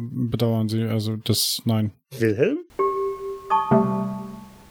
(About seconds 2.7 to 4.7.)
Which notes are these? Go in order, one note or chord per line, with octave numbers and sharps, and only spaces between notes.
G4
A5 C#6 D#6
C3 G3 A3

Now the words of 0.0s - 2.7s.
bedauern Sie, also das, nein. Wilhelm?